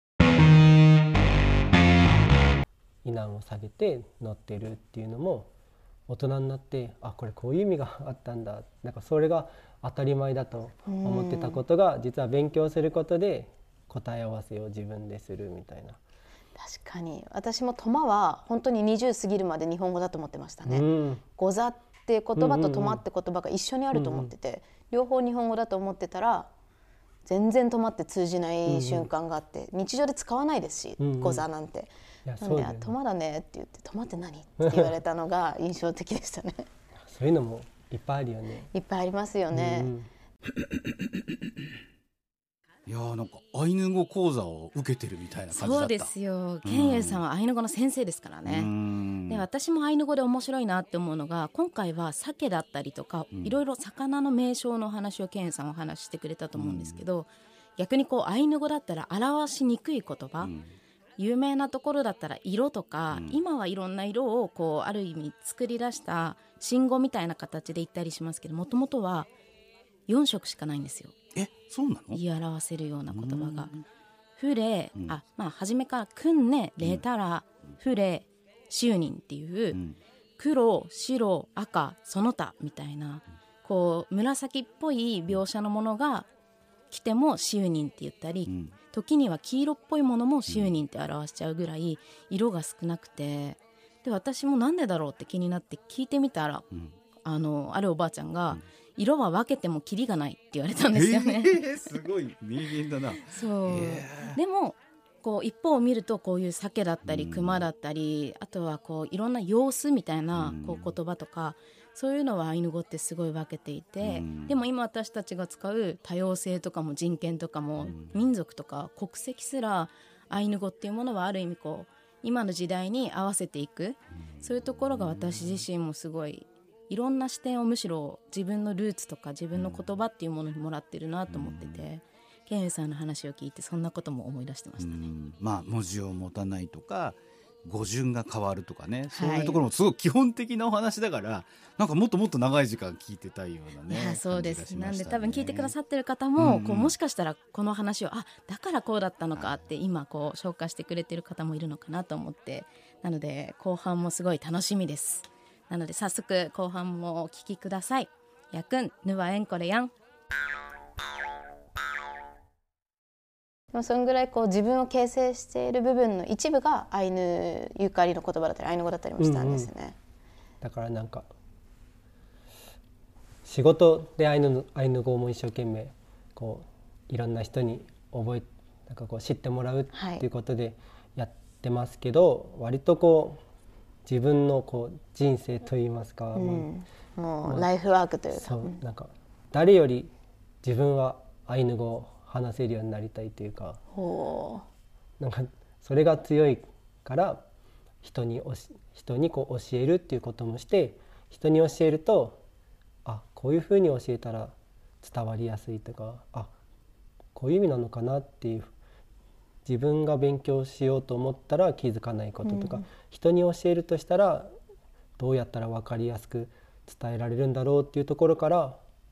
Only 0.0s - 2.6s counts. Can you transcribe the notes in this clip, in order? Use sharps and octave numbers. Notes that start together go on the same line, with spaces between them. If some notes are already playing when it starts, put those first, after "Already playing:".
E2
D#3
G1
F2
G#1
C#2